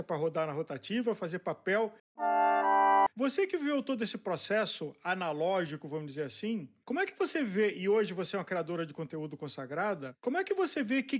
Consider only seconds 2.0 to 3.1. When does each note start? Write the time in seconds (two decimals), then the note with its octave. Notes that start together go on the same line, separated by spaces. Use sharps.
2.18 A3 D4 G4 F5 A5
2.62 G5 B5